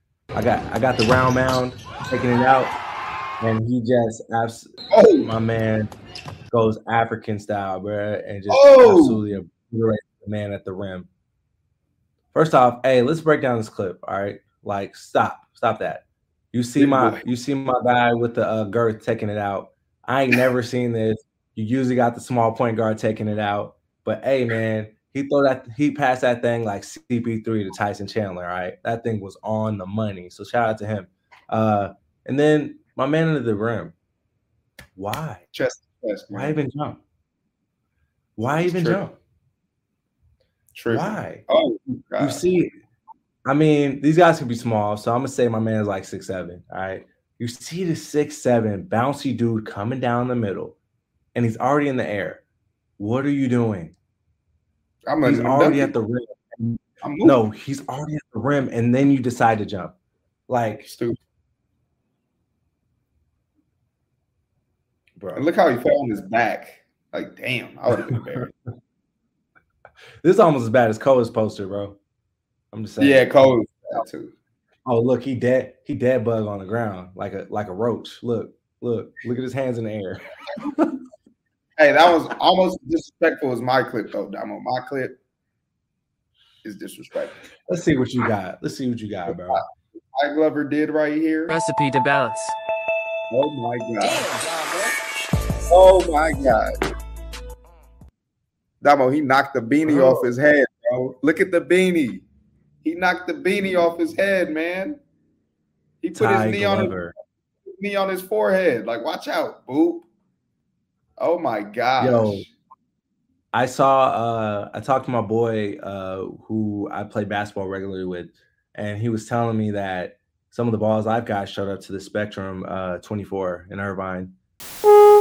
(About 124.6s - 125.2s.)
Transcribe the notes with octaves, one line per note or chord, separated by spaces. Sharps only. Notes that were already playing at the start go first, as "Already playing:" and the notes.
G#4